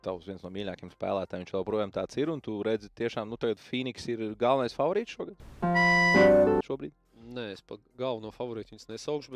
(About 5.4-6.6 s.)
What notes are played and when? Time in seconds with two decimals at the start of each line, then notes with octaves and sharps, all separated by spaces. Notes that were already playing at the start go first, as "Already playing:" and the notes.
5.62 F3
5.76 B5
6.14 G2 C4 F#4 D5
6.47 A4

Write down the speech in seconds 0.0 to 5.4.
tavs viens no mīļākajiem spēlētājiem. Viņš joprojām tāds ir, un tu redzi, tiešām, nu, tagad Phoenix ir galvenais favorīts šogad,